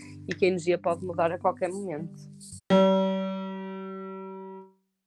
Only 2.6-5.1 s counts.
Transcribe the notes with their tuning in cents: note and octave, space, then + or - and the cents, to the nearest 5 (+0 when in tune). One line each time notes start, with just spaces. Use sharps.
G3 -40